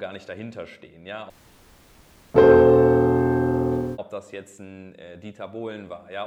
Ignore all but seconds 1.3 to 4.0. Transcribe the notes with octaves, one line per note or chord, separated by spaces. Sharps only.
E1 A4 C5